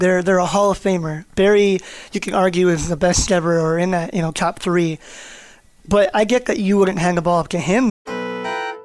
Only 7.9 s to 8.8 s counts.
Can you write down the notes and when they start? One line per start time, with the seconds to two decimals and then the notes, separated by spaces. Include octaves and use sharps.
8.07 B1 A4 B4 C5 D#5
8.44 E4 F4 G5 A#5 F#6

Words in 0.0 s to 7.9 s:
They're they're a Hall of Famer. Barry, you can argue is the best ever or in that you know top three. But I get that you wouldn't hand the ball up to him.